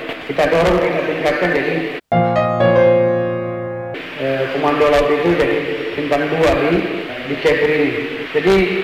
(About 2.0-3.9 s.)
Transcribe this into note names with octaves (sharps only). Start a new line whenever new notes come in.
A#2 F3 F5
D#5
A#2 F3 C#5
C5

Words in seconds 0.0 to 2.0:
Kita dorong kita tingkatkan jadi